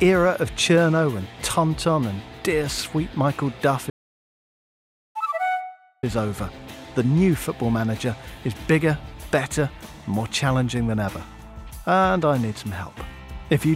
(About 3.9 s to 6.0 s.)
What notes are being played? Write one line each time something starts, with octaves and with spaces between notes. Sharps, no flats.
A5
E6
D6
E5
F#5